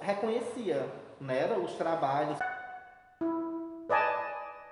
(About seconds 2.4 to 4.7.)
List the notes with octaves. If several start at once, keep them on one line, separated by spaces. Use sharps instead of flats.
F#5
E4
B4 D5 D#5 G#5 A5